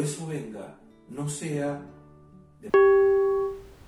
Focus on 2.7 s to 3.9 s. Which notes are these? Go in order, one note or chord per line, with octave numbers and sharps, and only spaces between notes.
G4